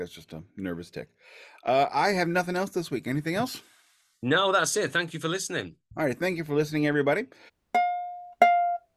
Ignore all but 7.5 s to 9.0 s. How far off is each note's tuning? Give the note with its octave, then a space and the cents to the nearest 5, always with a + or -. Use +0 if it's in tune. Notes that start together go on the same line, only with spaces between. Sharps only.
F5 +30
F5 +5